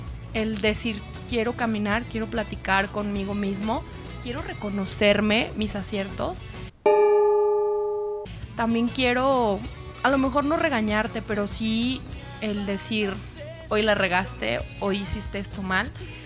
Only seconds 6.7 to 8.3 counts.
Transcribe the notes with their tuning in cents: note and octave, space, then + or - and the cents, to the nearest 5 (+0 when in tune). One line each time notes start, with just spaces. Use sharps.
G#4 +0 D#5 -45 A5 -35